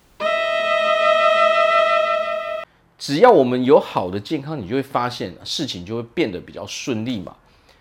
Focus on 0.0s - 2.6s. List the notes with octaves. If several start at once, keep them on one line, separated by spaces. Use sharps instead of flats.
D#5 E5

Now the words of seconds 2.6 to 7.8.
只要我们有好的健康，你就会发现事情就会变得比较顺利嘛。